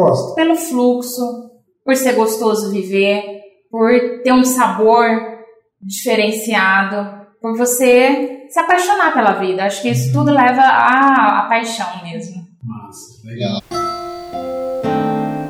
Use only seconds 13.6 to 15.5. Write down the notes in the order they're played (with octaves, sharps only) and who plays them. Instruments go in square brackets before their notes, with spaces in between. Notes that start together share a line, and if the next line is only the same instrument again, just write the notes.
[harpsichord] F4 E5
[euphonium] C4 [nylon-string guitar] F5
[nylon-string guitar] D#3 C4 D4 [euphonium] A3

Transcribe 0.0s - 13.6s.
pelo fluxo, por ser gostoso viver, por ter um sabor diferenciado, por você se apaixonar pela vida. Acho que isso tudo leva à, à paixão mesmo. Massa, legal.